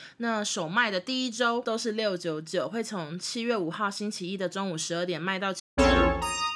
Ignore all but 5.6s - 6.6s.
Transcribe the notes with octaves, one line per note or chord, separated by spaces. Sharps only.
A#1 E2 C4 C#4 A4 C#5
A#5 D#6